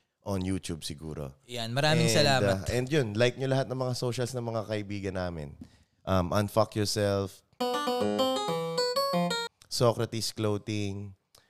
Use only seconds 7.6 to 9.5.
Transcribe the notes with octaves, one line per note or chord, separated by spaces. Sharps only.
B3
D4
B3
G#2
C4
G#4
E3
B4
C#5
F3
A#4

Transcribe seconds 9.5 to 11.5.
Socrates Clothing,